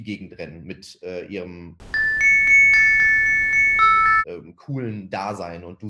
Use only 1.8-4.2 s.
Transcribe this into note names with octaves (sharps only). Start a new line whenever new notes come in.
A6
C#7
C#7
A6
A6
C#7
C#7
E6
A6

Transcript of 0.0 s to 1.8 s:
Gegend rennen mit äh, ihrem